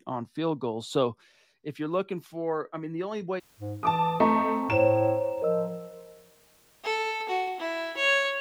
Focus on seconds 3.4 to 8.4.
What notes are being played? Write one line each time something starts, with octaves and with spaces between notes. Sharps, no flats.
G#2
E3 A5 D6 D#6
A3 C4 D#5 A5 A#5 C#6
A2 C5 C#5 A#5 E7
F3 A#4 D#5 E6
A4
F#4
E4
C#5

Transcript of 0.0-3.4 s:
on field goals. So if you're looking for, I mean, the only way